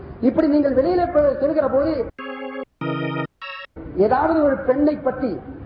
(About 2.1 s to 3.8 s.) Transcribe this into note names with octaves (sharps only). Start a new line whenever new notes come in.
C4 G#4 C#5
C#3 E3 A#4 D#5
C#5 A#5 E6